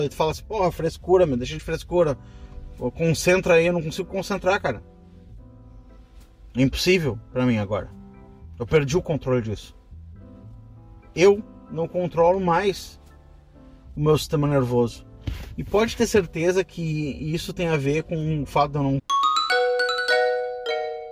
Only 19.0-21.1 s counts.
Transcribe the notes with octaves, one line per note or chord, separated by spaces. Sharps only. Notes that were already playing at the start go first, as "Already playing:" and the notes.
C#6
D#6
E6
B4 F#5 F#6
F#6
E6
F#6
B4 D#5 F#5 F#6
A#4 D#5 F#5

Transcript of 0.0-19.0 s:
Ele fala assim, porra, frescura, me deixa de frescura. Concentra aí, eu não consigo concentrar, cara. É impossível para mim agora. Eu perdi o controle disso. Eu não controlo mais o meu sistema nervoso. E pode ter certeza que isso tem a ver com o fato de eu não